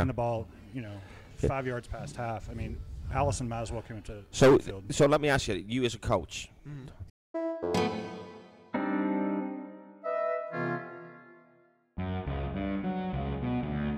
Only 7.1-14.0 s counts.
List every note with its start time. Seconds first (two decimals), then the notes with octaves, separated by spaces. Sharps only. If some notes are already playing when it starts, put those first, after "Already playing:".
7.34 E4
7.62 F2
7.74 A3 B3
8.74 G3 C4 D4 D#4
10.04 B4 D#5 E5
10.52 F2 C3 E3 B3 C#4 F4
11.98 F#2
12.27 C#2
12.55 G2
12.84 F#3
13.13 C#2
13.42 B2
13.63 D2